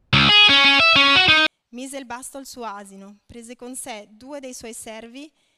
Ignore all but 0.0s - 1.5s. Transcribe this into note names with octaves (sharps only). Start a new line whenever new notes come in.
C#2
G#4
C#4
C#4
E5
C#4
F#4
D#4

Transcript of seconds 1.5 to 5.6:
mise il basto al suo asino, prese con sé due dei suoi servi